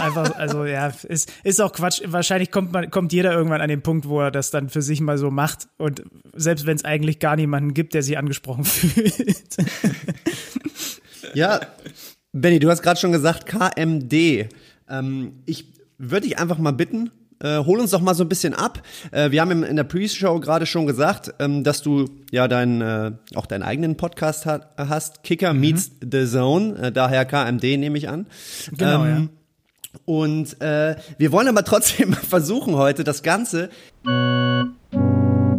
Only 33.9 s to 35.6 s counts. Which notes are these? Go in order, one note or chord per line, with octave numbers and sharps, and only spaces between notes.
B2 C#5 F#6
G2 B2 C#4